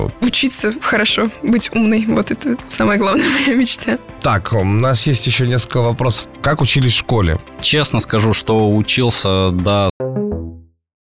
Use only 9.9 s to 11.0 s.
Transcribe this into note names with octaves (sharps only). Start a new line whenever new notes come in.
C3
G#3
E2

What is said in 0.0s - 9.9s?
вот. Учиться хорошо, быть умной. Вот это самая главная моя мечта. Так, у нас есть еще несколько вопросов. Как учились в школе? Честно скажу, что учился до